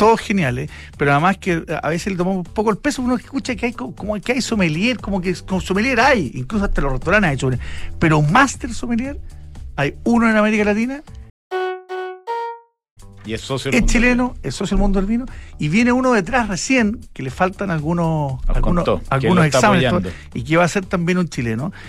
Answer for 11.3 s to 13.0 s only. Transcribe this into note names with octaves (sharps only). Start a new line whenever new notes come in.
F#4
F#4
A#4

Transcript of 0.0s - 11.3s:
todos geniales, pero además que a veces le tomamos un poco el peso, uno escucha que hay co- como que hay sommelier, como que como sommelier hay, incluso hasta los restaurantes hay sommelier, pero un máster sommelier hay uno en América Latina